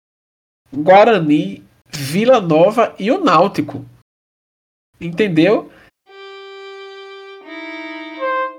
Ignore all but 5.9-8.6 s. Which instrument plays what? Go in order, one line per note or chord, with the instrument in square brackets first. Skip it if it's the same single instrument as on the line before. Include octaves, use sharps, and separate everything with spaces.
[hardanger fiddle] G4
D#4 E4
[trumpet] C5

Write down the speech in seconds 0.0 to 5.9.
Guarani, Vila Nova e o Náutico. Entendeu?